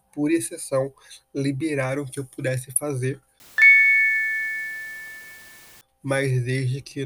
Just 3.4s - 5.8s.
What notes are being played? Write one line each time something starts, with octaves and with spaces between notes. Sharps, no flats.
A6 C#7